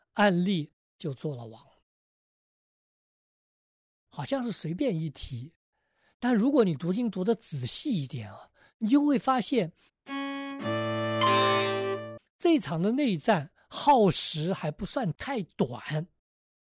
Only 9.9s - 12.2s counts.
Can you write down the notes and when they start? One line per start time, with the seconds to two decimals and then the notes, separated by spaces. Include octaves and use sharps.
10.07 C#4
10.60 A2 D5
11.23 G4 C6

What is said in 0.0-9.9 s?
安利就做了王。好像是随便一提，但如果你读经读的仔细一点啊，你就会发现